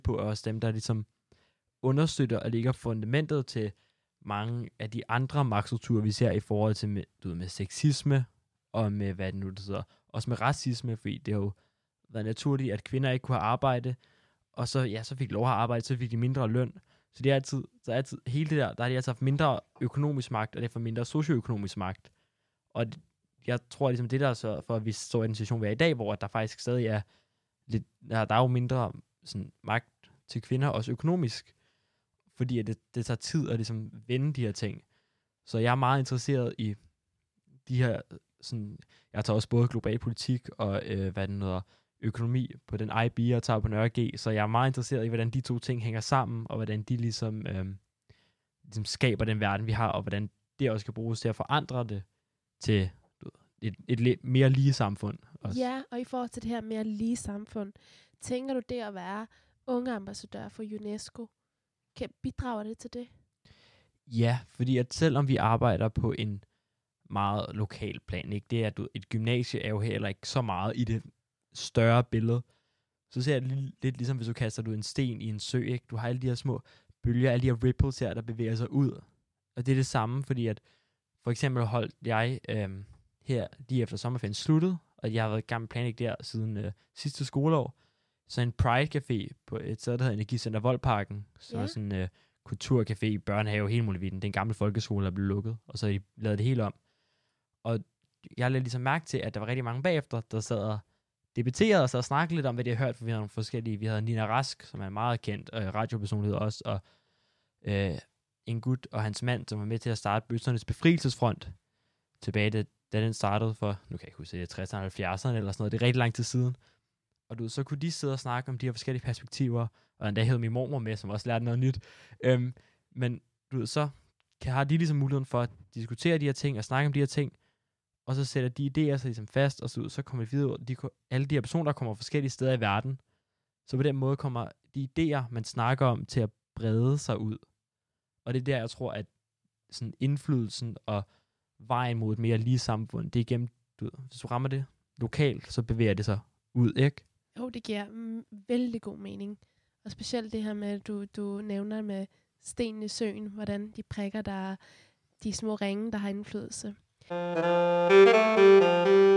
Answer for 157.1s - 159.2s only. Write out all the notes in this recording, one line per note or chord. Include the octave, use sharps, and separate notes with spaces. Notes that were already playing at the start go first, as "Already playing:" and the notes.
Already playing: F3
E3
F3
G3
A#3
A3
G3
F3
G3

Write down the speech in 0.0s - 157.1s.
på, er også dem, der ligesom understøtter og ligger fundamentet til mange af de andre magtstrukturer, vi ser i forhold til med, du ved, med sexisme, og med, hvad det nu det hedder, også med racisme, fordi det har jo været naturligt, at kvinder ikke kunne have arbejde, og så, ja, så fik de lov at arbejde, så fik de mindre løn. Så det er altid, så er altid hele det der, der har de altså haft mindre økonomisk magt, og derfor mindre socioøkonomisk magt. Og det, jeg tror ligesom, det der så for, at vi står i den situation, vi er i dag, hvor der faktisk stadig er lidt, der, der er jo mindre sådan, magt til kvinder, også økonomisk, fordi at det, det tager tid at ligesom vende de her ting. Så jeg er meget interesseret i de her, sådan, jeg tager også både global politik og, øh, hvad den hedder, økonomi på den IB, jeg tager på Nørre G, så jeg er meget interesseret i, hvordan de to ting hænger sammen, og hvordan de ligesom, øh, ligesom skaber den verden, vi har, og hvordan det også kan bruges til at forandre det til, et, et lidt mere lige samfund. Også. Ja, og i forhold til det her mere lige samfund, tænker du det at være unge ambassadør for UNESCO, kan bidrage det til det? Ja, fordi at selvom vi arbejder på en meget lokal plan, ikke? det er, at du, et gymnasie er jo heller ikke så meget i det større billede. Så ser det lidt, lidt ligesom, hvis du kaster du en sten i en sø. Ikke? Du har alle de her små bølger, alle de her ripples her, der bevæger sig ud. Og det er det samme, fordi at for eksempel holdt jeg øhm, her lige efter sommerferien sluttet, og jeg har været i gang med planlægge der siden øh, sidste skoleår, så en Pride Café på et sted, der hedder Energicenter Voldparken, så Ja. sådan en øh, kulturcafé, børnehave, hele muligheden. Det er en gammel folkeskole, der blev lukket, og så de lavet det helt om. Og jeg lavede ligesom mærke til, at der var rigtig mange bagefter, der sad og debatteret os og snakket lidt om, hvad de har hørt, for vi havde nogle forskellige, vi havde Nina Rask, som er en meget kendt øh, radiopersonlighed også, og øh, en gut og hans mand, som var med til at starte Bøssernes Befrielsesfront, tilbage da, da den startede for, nu kan jeg ikke huske, 60'erne, 70'erne eller sådan noget, det er rigtig lang tid siden. Og du, så kunne de sidde og snakke om de her forskellige perspektiver, og endda hed min mormor med, som også lærte noget nyt. Øhm, men du ved, så kan, har de ligesom muligheden for at diskutere de her ting og snakke om de her ting, og så sætter de idéer sig ligesom fast, og så, ud, så kommer de videre. De, alle de her personer, der kommer fra forskellige steder i verden, så på den måde kommer de idéer, man snakker om, til at brede sig ud. Og det er der, jeg tror, at sådan indflydelsen og vejen mod et mere lige samfund, det er igennem, du ved, hvis du rammer det lokalt, så bevæger det sig ud, ikke? Jo, det giver mm, vældig god mening. Og specielt det her med, at du, du nævner med stenene i søen, hvordan de prikker, der er de små ringe, der har indflydelse.